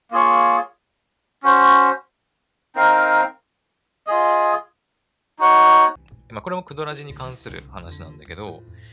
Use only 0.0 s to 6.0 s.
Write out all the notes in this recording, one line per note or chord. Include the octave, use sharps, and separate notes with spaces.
A#3 F4 G#4 C#5
C#4 F#4 C5
C4 D#4 A#4 F5
F4 G#4 D#5
D#4 F#4 C#5 F#5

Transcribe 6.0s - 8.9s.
まあ、これもクドラジに関する話なんだけど、